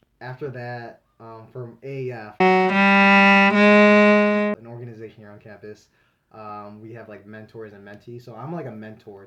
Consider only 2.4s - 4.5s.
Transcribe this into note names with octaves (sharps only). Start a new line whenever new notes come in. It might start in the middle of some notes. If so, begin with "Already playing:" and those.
Already playing: F#3
G3
G#3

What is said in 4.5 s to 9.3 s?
an organization here on campus. Um, we have like mentors and mentees. So I'm like a mentor